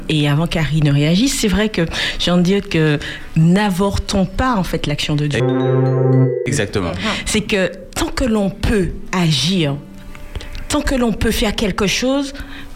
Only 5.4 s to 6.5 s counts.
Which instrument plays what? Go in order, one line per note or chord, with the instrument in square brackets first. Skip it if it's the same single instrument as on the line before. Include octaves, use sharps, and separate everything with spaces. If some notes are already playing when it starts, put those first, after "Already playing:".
Already playing: [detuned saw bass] C3 [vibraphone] F#4 B4
[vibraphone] G4
G#4
A#4
B4